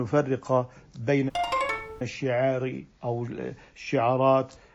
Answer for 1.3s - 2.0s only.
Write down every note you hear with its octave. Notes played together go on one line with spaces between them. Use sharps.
F5
A#5
C5
C#5
A4